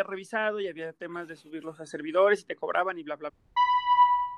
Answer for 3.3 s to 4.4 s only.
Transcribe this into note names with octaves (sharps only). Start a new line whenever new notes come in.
B5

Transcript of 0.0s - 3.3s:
revisado y había temas de subirlos a servidores y te cobraban y bla, bla,